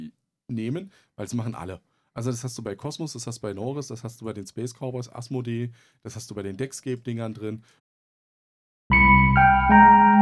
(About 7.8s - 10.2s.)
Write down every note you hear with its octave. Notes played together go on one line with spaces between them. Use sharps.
C2 B5 C#7
G5 F6
G#3 G5 A#5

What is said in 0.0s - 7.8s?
nehmen, weil es machen alle. Also das hast du bei Cosmos, das hast du bei Norris, das hast du bei den Space Cowboys, Asmodee, das hast du bei den Deckscape-Dingern drin